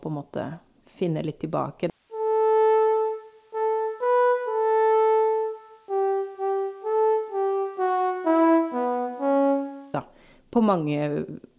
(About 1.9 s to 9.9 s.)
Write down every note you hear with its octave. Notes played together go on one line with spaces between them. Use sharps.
A4
A4
B4
A4
G4
G4
A4
G4
F#4
E4
B3
C#4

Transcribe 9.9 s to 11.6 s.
da. På mange,